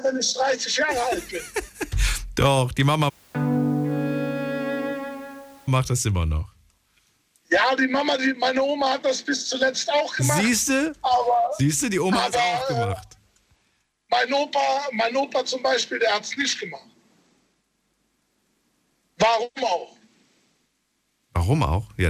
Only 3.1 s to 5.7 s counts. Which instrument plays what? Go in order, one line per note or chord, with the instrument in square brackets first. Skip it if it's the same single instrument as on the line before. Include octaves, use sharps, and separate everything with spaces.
[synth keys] D3 B3
[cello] C#4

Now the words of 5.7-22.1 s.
macht das immer noch. Ja, die Mama, die, meine Oma hat das bis zuletzt auch gemacht. Siehste? Aber Siehst du, die Oma hat es auch gemacht. mein Opa, mein Opa zum Beispiel, der hat es nicht gemacht. Warum auch? Warum auch? Ja,